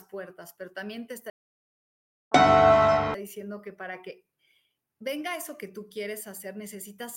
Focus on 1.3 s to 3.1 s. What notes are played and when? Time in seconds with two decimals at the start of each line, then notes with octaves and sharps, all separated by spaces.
2.34 G#1 D2 G2 A3 E5 F#5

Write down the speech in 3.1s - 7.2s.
diciendo que para que venga eso que tú quieres hacer, necesitas